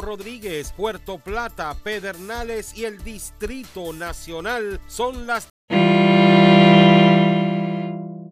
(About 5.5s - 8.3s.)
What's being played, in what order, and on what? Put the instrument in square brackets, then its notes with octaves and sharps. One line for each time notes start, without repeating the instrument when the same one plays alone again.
[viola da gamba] E3 G3 F4